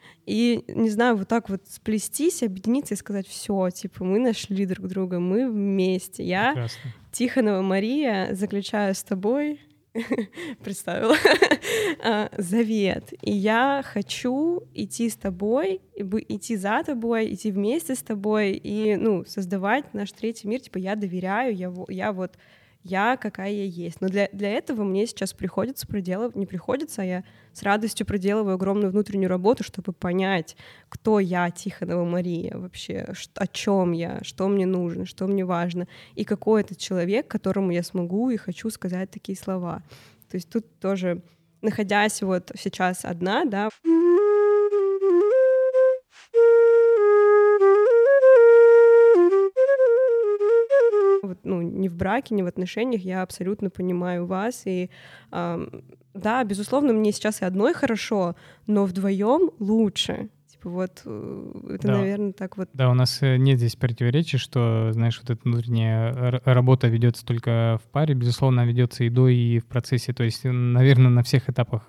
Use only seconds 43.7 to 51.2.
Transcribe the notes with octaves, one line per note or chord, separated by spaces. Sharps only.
E4
F4
G#4
G#4
G4
G4
F4
G#4
C5
C5
A#4
G#4
G4
G#4
C5
A#4
C#5
C5
A#4
F4
G4
C5
C#5
C5
A#4
C5
A#4
G#4
G#4
A#4
C#5
A#4
G#4
G4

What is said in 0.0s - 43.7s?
и, не знаю, вот так вот сплестись, объединиться и сказать, все, типа, мы нашли друг друга, мы вместе. Я, Прекрасно. Тихонова Мария, заключаю с тобой представила, а, завет. И я хочу идти с тобой, идти за тобой, идти вместе с тобой и, ну, создавать наш третий мир. Типа, я доверяю, я, я вот я какая я есть. Но для, для этого мне сейчас приходится проделывать, не приходится, а я с радостью проделываю огромную внутреннюю работу, чтобы понять, кто я, Тихонова Мария, вообще, о чем я, что мне нужно, что мне важно, и какой это человек, которому я смогу и хочу сказать такие слова. То есть тут тоже находясь вот сейчас одна, да,